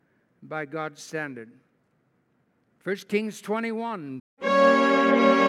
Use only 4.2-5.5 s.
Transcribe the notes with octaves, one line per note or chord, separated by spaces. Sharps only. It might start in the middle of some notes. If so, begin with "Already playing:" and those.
G3 A#3 C#4 C#5
C#5